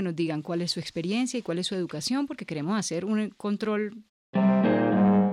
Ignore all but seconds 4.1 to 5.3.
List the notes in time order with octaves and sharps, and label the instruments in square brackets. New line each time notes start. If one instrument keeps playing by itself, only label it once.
[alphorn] C3 [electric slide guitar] G3
[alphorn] A#2 [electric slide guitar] A#3 D#4 G#4 C5
[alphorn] G#2 [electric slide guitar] G3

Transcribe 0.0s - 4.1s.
nos digan cuál es su experiencia y cuál es su educación porque queremos hacer un control